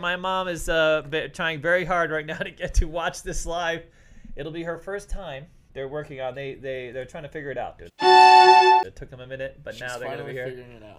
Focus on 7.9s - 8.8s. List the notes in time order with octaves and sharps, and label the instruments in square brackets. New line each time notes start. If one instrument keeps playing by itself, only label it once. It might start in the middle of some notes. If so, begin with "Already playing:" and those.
[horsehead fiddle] F#4 [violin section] A5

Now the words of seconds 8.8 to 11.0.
It took them a minute, but She's now they're gonna be here. figuring it out.